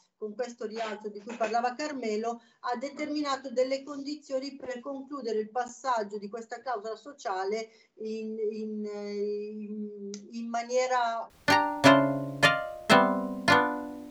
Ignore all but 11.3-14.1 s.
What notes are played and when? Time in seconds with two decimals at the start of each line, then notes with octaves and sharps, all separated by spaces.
11.48 D4 G4 A#5
11.84 C#3 D4 E4 F4 C5
12.43 F4 D5 D#5 F5
12.90 G3 B3 C4 C5 E5
13.48 B3 D4 F4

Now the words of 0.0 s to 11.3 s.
con questo rialzo di cui parlava Carmelo ha determinato delle condizioni per concludere il passaggio di questa clausola sociale in, in, eh, in- in maniera